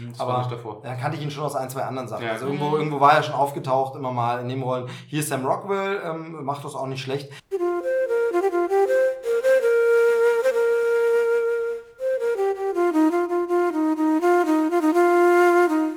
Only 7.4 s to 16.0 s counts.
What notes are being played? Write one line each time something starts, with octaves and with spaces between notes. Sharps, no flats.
G4
F4
C5
A#4
F4
G4
F4
G4
C5
A#4
C5
A#4
C5
A#4
C5
A#4
G4
G4
F4
D#4
F4
F4
F4
D#4
D#4
F4
D#4
F4
D#4
F4
D#4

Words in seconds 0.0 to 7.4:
Nee, das Aber nicht davor. da kannte ich ihn schon aus ein, zwei anderen Sachen. Ja. Also irgendwo, irgendwo war er schon aufgetaucht, immer mal in Nebenrollen. Hier ist Sam Rockwell, ähm, macht das auch nicht schlecht.